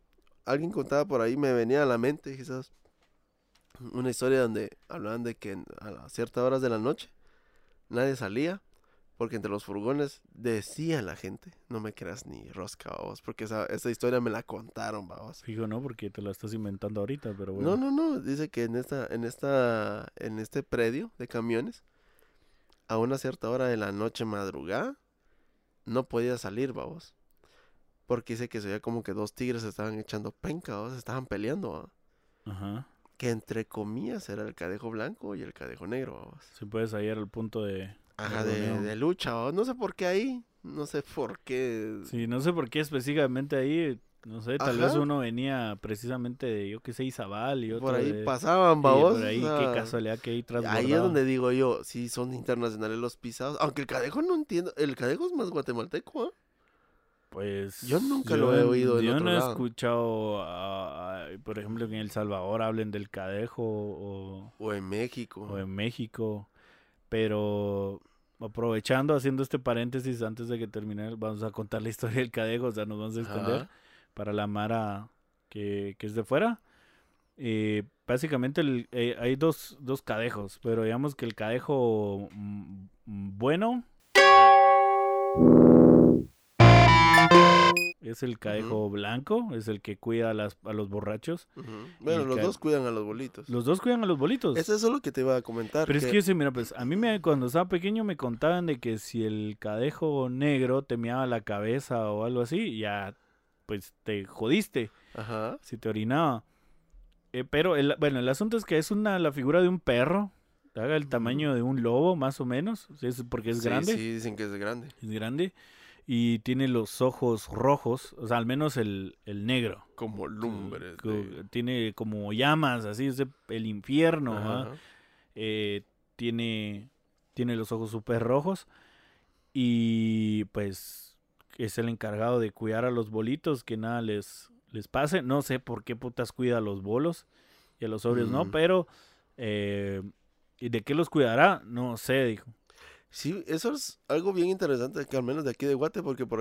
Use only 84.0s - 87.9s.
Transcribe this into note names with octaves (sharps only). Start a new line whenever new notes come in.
G4 C#5
B1 E2
A#1 A#2 E4 F4
E3
F5 A6
F3 F4 B4 C5
D#7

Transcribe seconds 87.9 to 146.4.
es el cadejo blanco, es el que cuida a, las, a los borrachos. Bueno, los dos cuidan a los bolitos. Los dos cuidan a los bolitos. Es eso lo que te iba a comentar. Pero es que- yo sé, mira, pues a mí me, cuando estaba pequeño me contaban de que si el cadejo negro te meaba la cabeza o algo así, ya pues te jodiste Ajá. si te orinaba. Eh, pero el, bueno, el asunto es que es una la figura de un perro, haga el tamaño de un lobo más o menos, es porque es Sí, grande, Sí, dicen que es grande. es grande y tiene los ojos rojos, o sea, al menos el, el negro. Como de- Tiene como llamas, así es de- el infierno. Ajá. eh, tiene, tiene los ojos súper rojos y pues es el encargado de cuidar a los bolitos, que nada les, les pase. No sé por qué putas cuida a los bolos y a los sobrios no, Mm. pero eh, ¿y de qué los cuidará? No sé, dijo. Sí, eso es algo bien interesante, que al menos de aquí de Guate, porque por